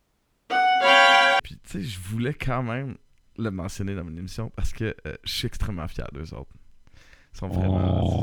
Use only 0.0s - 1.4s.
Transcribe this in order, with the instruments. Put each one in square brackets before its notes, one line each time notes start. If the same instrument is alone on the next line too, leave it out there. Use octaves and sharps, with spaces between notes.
[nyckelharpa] F#5
[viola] C#5 G5 [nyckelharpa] F5 B5